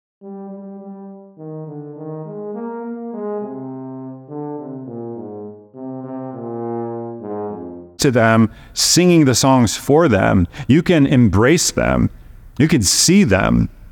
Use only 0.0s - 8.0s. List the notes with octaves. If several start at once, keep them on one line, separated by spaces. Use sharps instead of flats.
G3
G3
G3
D#3
D3
D#3
G#3
A#3
A#3
G#3
C3
D3
C3
A#2
G#2
C3
C3
A#2
G#2
F2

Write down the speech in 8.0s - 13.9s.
to them singing the songs for them. You can embrace them. You can see them.